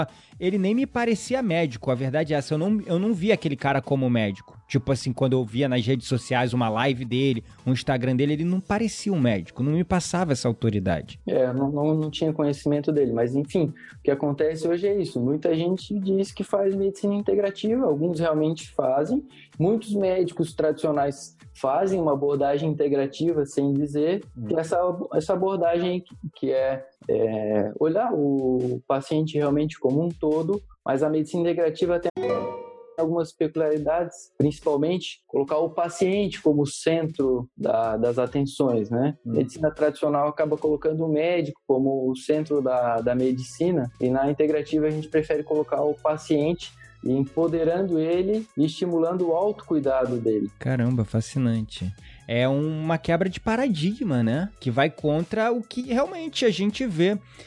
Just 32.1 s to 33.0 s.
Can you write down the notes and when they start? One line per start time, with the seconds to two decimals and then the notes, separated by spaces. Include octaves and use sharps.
32.17 F#4
32.23 B4
32.29 D5
32.36 A#4